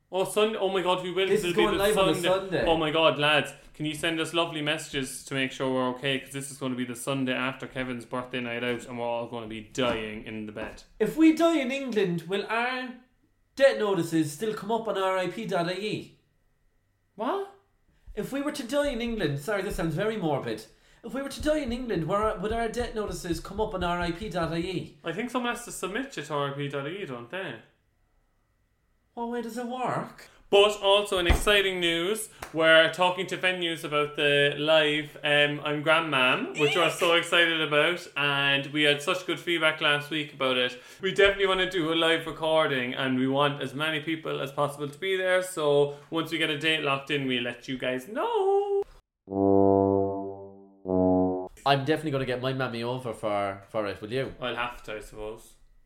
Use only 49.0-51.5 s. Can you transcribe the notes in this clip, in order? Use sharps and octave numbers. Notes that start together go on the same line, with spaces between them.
G2
F#2